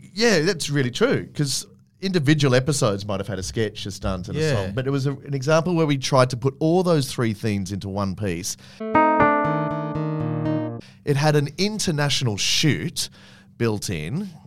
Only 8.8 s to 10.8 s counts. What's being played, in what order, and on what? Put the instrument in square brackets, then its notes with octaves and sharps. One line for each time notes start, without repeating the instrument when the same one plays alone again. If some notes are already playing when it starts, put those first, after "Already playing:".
Already playing: [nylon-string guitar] A3
[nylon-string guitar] C4 [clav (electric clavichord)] D#4
[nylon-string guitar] A3 [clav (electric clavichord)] D4
[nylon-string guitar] D#3
D#3
D#3
A#2
D#4